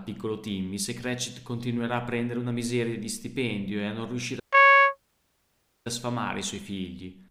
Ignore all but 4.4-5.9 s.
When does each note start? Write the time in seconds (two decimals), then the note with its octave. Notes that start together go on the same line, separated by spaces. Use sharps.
4.53 C#5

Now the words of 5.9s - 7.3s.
a sfamare i suoi figli.